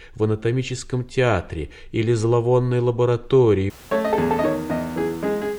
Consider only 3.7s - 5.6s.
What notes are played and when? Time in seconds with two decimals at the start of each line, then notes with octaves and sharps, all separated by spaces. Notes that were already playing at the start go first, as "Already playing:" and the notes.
3.91 A3 C#5
4.04 D#5
4.13 A4
4.18 E2 G#4
4.31 A4
4.39 D#5
4.43 D#3 C#5
4.70 E2 D#5
4.96 E3 G#4
5.23 G#3 G#4
5.42 G#4